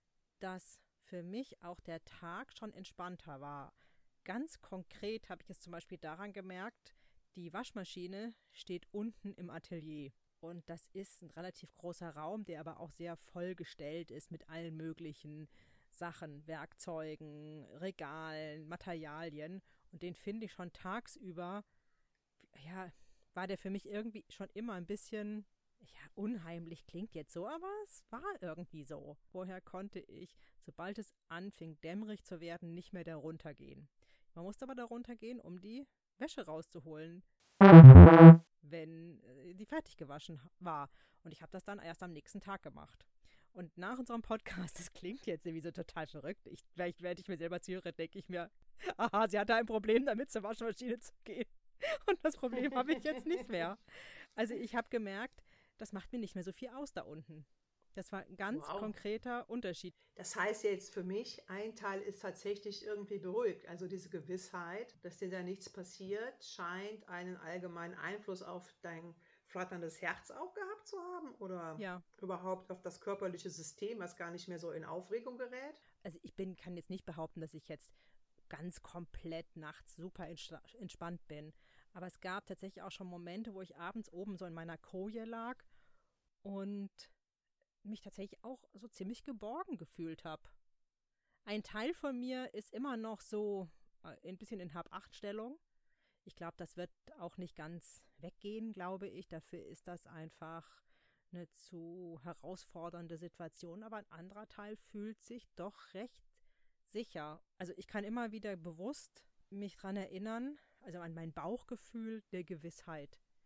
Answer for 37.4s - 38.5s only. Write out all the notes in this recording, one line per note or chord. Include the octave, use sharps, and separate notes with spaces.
G3
E3
C3
F2
E3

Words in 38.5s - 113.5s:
wenn äh, die fertig gewaschen war. Und ich habe das dann erst am nächsten Tag gemacht. Und nach unserem Podcast, das klingt jetzt irgendwie so total verrückt. Ich, vielleicht werde ich mir selber zuhöre, denke ich mir, aha, sie hatte ein Problem damit, zur Waschmaschine zu gehen. Und das Problem habe ich jetzt nicht mehr. Also ich habe gemerkt, das macht mir nicht mehr so viel aus da unten. Das war ein ganz wow. konkreter Unterschied. Das heißt jetzt für mich, ein Teil ist tatsächlich irgendwie beruhigt. Also diese Gewissheit, dass dir da nichts passiert, scheint einen allgemeinen Einfluss auf dein flatterndes Herz auch gehabt zu haben oder ja. überhaupt auf das körperliche System, was gar nicht mehr so in Aufregung gerät? Also ich bin, kann jetzt nicht behaupten, dass ich jetzt ganz komplett nachts super entspannt bin. Aber es gab tatsächlich auch schon Momente, wo ich abends oben so in meiner Koje lag und mich tatsächlich auch so ziemlich geborgen gefühlt habe. Ein Teil von mir ist immer noch so äh, ein bisschen in Hab-Acht-Stellung. Ich glaube, das wird auch nicht ganz weggehen, glaube ich. Dafür ist das einfach eine zu herausfordernde Situation. Aber ein anderer Teil fühlt sich doch recht sicher. Also ich kann immer wieder bewusst mich daran erinnern, also an mein Bauchgefühl der Gewissheit.